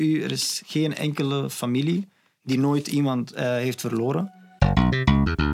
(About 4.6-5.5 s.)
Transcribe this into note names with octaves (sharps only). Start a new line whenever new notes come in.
F#1
B1
C3
C#2
E2
D2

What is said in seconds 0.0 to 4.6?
u, er is geen enkele familie die nooit iemand uh, heeft verloren.